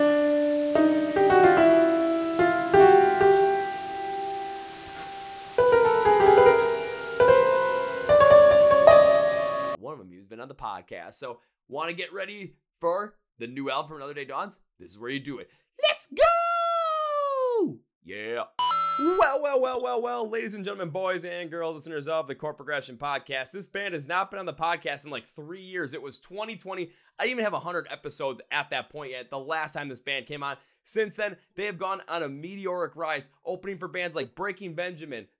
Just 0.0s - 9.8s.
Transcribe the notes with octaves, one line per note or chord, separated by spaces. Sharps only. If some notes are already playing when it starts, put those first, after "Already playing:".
Already playing: D4
D#4
G4
F#4
F4
E4
F4
G4
F#4
G4
B4
A#4
A4
G#4
G4
G#4
B4
A#4
B4
C5
D5
C#5
D5
D5
C#5
D#5
D5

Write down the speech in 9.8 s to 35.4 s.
One of them has been on the podcast. So, want to get ready for the new album from Another Day Dawns? This is where you do it. Let's go! Yeah. Well, well, well, well, well, ladies and gentlemen, boys and girls, listeners of the Chord Progression Podcast. This band has not been on the podcast in like three years. It was 2020. I didn't even have 100 episodes at that point yet, the last time this band came on. Since then, they have gone on a meteoric rise, opening for bands like Breaking Benjamin,